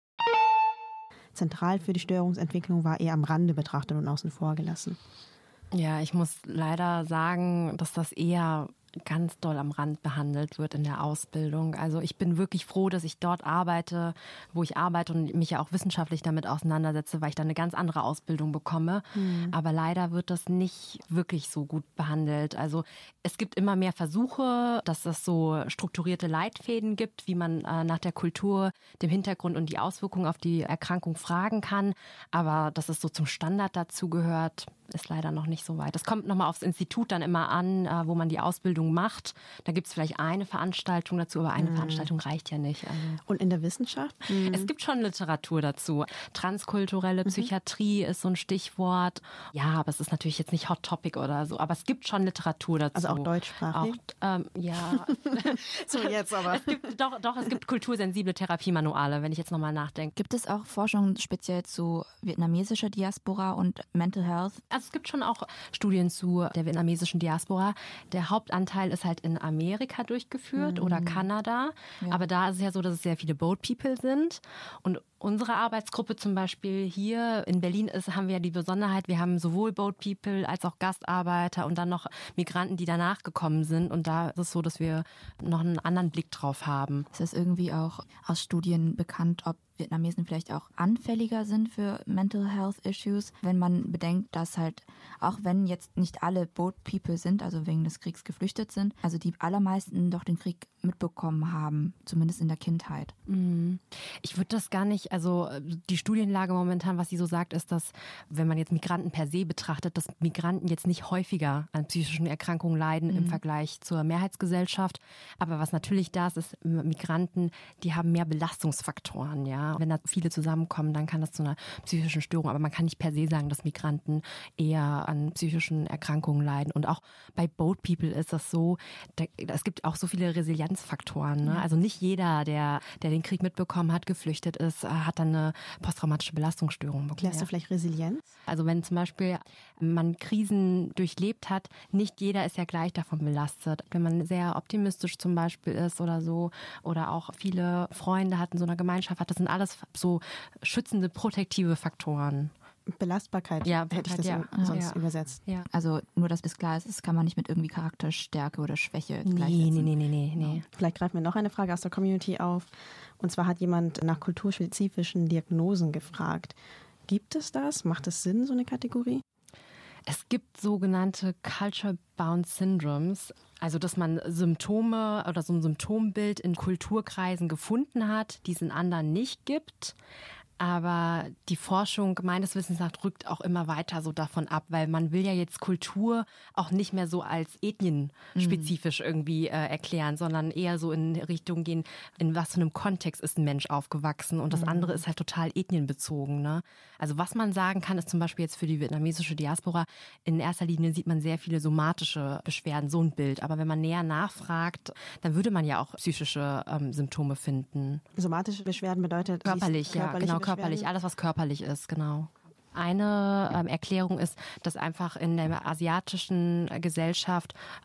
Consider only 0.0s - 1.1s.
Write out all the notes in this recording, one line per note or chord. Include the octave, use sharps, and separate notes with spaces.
A#5
A#4
A5